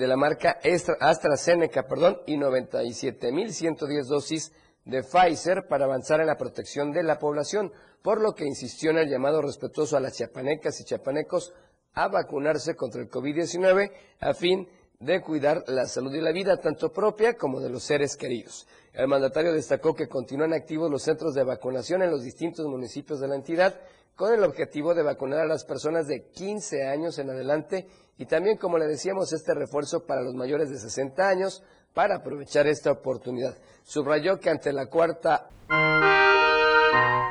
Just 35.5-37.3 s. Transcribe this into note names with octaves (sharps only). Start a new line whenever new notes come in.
D#3 C6 F6
D#4 G4
A#4
B2 A#5 C6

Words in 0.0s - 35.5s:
de la marca AstraZeneca, perdón, y 97 mil 110 dosis de Pfizer para avanzar en la protección de la población por lo que insistió en el llamado respetuoso a las chiapanecas y chiapanecos a vacunarse contra el COVID-19 a fin de cuidar la salud y la vida tanto propia como de los seres queridos. El mandatario destacó que continúan activos los centros de vacunación en los distintos municipios de la entidad con el objetivo de vacunar a las personas de 15 años en adelante y también, como le decíamos, este refuerzo para los mayores de 60 años para aprovechar esta oportunidad. Subrayó que ante la cuarta